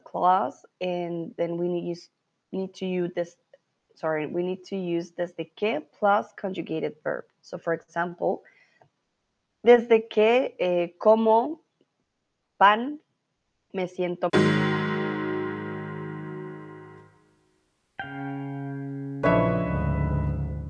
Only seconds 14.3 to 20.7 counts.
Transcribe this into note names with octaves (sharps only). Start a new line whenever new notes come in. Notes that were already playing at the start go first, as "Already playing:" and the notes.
G#2 D#3 F#3 G#3
C#3 F5 G5
A#1 E3 F3 D4 B4 C#5 D#5 E5
D2 G#2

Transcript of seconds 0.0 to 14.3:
clause and then we need, use, need to use this sorry we need to use this. desde que plus conjugated verb so for example desde que eh, como pan me siento